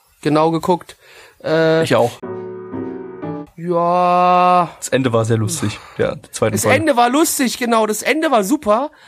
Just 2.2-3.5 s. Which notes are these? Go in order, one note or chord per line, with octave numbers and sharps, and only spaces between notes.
A2 F#3 B3 F#4
C2 C3 F#3 B3 E4
E3 A3 D4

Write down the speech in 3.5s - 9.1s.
ja, Das Ende war sehr lustig, der zweite das. Ende war lustig, genau. Das Ende war super.